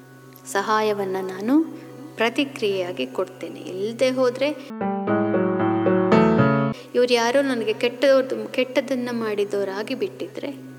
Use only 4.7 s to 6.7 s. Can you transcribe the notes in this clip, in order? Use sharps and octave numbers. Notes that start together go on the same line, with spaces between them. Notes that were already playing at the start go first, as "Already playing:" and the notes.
Already playing: A3
G3
A2 G#3
F#3
A2
F#3
E2 A3
C#3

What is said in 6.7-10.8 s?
ಇವ್ರು ಯಾರೋ ನನಗೆ ಕೆಟ್ಟದವ್ರದ್ದು ಕೆಟ್ಟದನ್ನು ಮಾಡಿದವರಾಗಿ ಬಿಟ್ಟಿದ್ರೆ